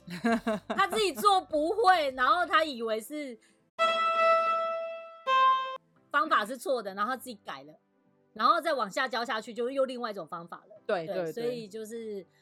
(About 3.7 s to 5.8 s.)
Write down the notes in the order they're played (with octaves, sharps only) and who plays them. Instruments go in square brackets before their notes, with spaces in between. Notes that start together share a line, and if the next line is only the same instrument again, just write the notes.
[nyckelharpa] E5
E5
C5